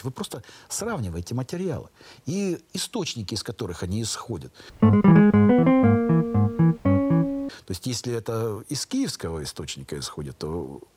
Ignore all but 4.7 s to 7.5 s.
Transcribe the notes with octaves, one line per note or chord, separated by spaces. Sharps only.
G#2 A3
G#3
E3 G3
G#3
G#2 G#3
B3
E3
C4
G#2 A#3
E3
G#2
E3
G2 C#4
E3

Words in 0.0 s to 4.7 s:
Вы просто сравниваете материалы. И источники, из которых они исходят.